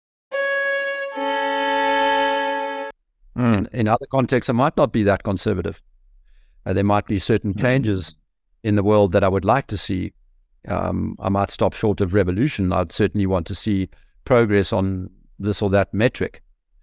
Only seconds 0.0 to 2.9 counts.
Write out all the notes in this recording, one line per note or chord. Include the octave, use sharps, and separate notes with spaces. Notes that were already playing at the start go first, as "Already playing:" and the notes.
C#5
C#4 A4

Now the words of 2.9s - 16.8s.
Mm. In, in, other contexts, I might not be that conservative. Uh, there might be certain mm. changes in the world that I would like to see. Um, I might stop short of revolution. I'd certainly want to see progress on this or that metric.